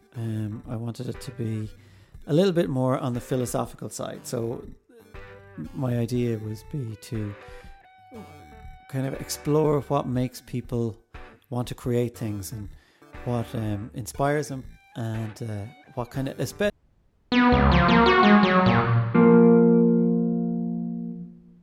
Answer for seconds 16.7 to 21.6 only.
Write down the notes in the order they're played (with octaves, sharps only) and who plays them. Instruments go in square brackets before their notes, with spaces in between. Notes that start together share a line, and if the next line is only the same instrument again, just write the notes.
[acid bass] B3
C#2
F3
A#3
F#4
G#3
F#3
A#2
[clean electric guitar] F3 A#3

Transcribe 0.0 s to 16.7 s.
Um, I wanted it to be a little bit more on the philosophical side. So my idea was be to kind of explore what makes people want to create things and what um, inspires them and uh, what kind of